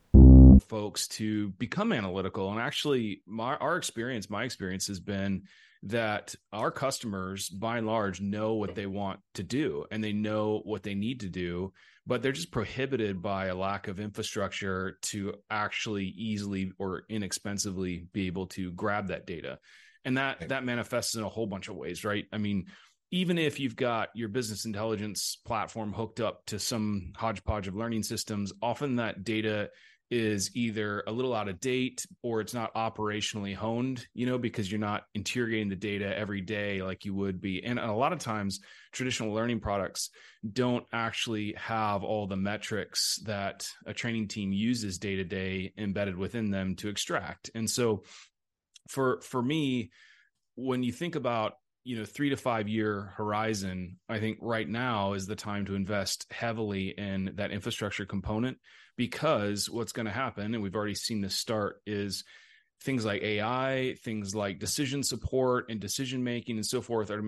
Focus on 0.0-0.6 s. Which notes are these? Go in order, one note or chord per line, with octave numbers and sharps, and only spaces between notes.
C2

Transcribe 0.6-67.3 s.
folks to become analytical? And actually, my our experience, my experience has been that our customers, by and large, know what they want to do and they know what they need to do, but they're just prohibited by a lack of infrastructure to actually easily or inexpensively be able to grab that data. And that that manifests in a whole bunch of ways, right? I mean, even if you've got your business intelligence platform hooked up to some hodgepodge of learning systems, often that data is either a little out of date or it's not operationally honed, you know, because you're not interrogating the data every day like you would be. And a lot of times, traditional learning products don't actually have all the metrics that a training team uses day to day embedded within them to extract. And so, for for me, when you think about you know three to five year horizon i think right now is the time to invest heavily in that infrastructure component because what's going to happen and we've already seen this start is things like ai things like decision support and decision making and so forth are going